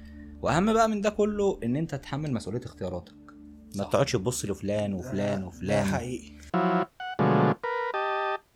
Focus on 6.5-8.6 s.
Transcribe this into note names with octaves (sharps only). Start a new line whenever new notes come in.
F3 F#3 E4
F#5
B2 D3 F3 F#3 G#3 A3
A#4 B4
G4 D#5 A5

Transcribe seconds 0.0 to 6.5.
وأهم بقى من ده كله إن أنت تتحمل مسؤولية اختياراتك. ما. تقعدش تبص لفلان وفلان ده وفلان. حقيقي.